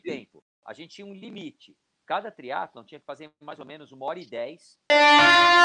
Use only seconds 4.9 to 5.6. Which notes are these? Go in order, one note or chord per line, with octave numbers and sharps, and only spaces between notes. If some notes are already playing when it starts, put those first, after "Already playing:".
Already playing: D4
F4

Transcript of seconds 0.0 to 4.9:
de tempo. A gente tinha um limite. Cada triatlon tinha que fazer mais ou menos uma hora e dez.